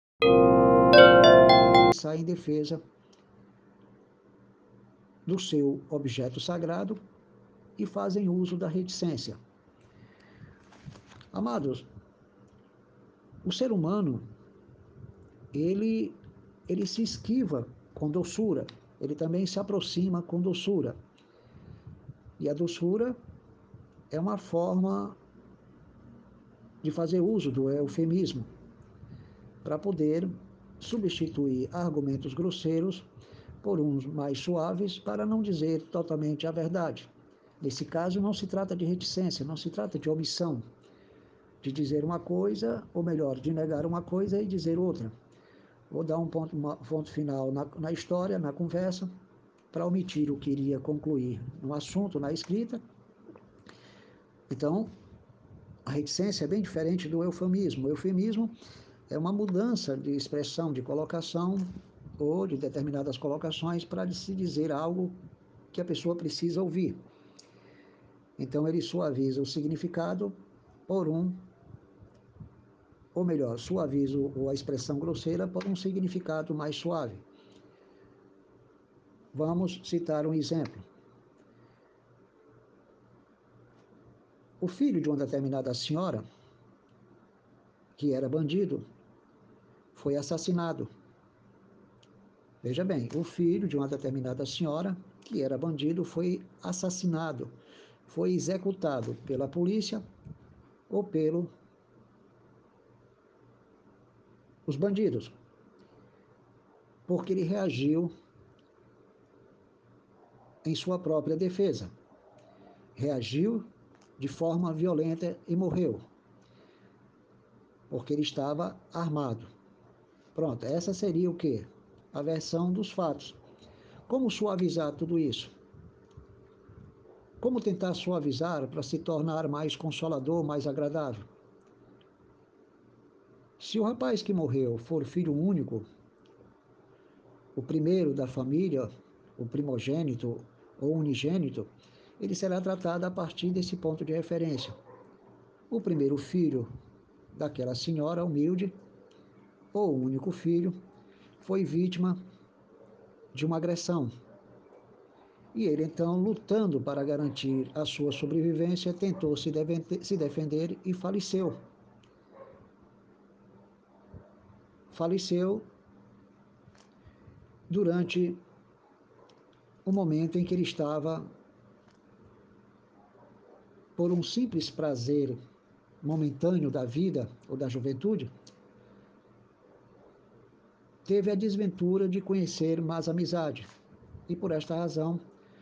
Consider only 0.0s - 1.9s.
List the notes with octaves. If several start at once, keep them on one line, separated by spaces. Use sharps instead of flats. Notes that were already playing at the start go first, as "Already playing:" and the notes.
C2 A#2 F3 C4 F4 A#4
D5
C5
E5
G5
G5